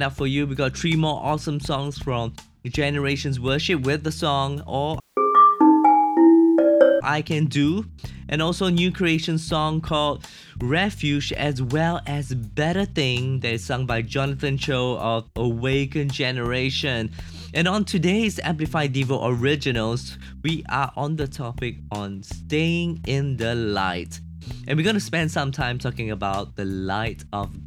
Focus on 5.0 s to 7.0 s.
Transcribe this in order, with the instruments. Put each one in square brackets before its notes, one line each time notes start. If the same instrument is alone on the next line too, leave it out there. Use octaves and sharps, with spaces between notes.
[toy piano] G#4
D6
D#4
G#5
E4
D5
C#5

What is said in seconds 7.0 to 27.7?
I Can Do, and also a new creation song called Refuge, as well as Better Thing that is sung by Jonathan Cho of Awaken Generation. And on today's Amplify Devo Originals, we are on the topic on staying in the light. And we're going to spend some time talking about the light of